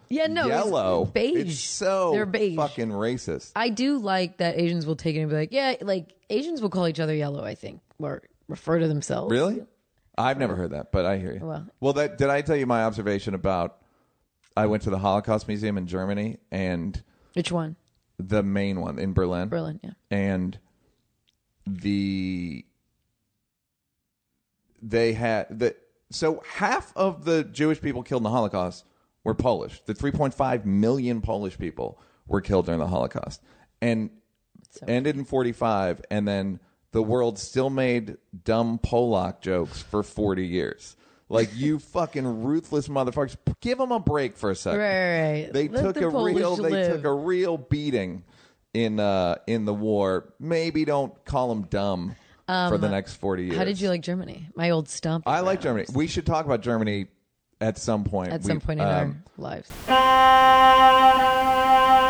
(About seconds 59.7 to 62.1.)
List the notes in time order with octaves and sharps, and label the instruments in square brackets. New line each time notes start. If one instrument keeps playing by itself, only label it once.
[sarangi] C4
C4